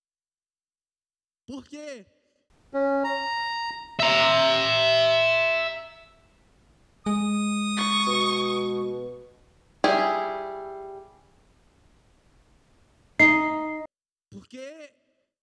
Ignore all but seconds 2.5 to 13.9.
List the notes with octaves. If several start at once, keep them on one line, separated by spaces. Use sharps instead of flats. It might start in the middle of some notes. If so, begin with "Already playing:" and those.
C#4
A#5
E5 A#5
G#3 D#6
C#6
B2
G3 E4 G#4
D#4 C7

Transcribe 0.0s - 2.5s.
Por quê?